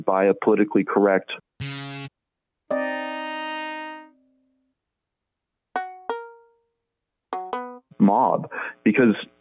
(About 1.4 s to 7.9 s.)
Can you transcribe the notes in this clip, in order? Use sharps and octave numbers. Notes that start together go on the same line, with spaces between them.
C#3
C4 D#4 D5 D#5
F#4
A#4
F#3
B3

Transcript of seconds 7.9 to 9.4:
mob. Because